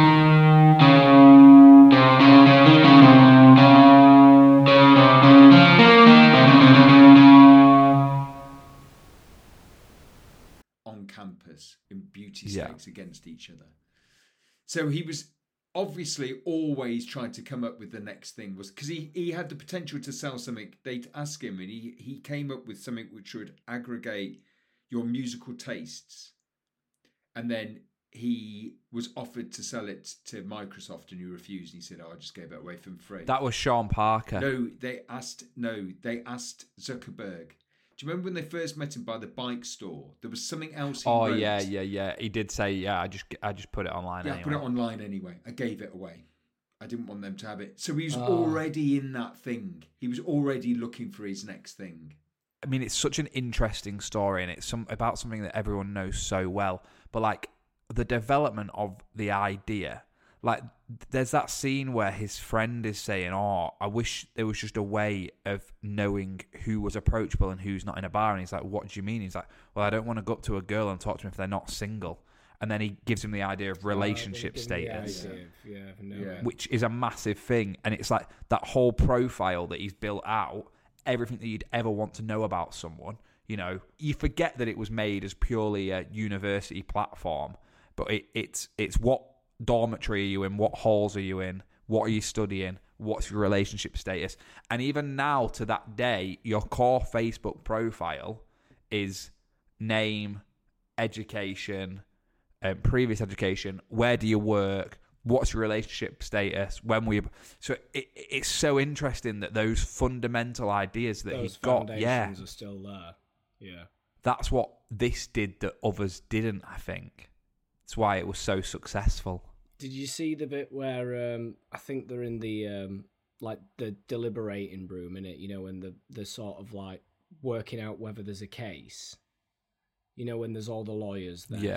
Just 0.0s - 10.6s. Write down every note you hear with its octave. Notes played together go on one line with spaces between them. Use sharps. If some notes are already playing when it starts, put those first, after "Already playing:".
Already playing: D#3
C#3
C3
C#3
C#3
D#3
C#3
C3
C#3
C#3
C3
C#3
F3
A#3
D#3
C3
C#3
C3
C#3
C#3
C#3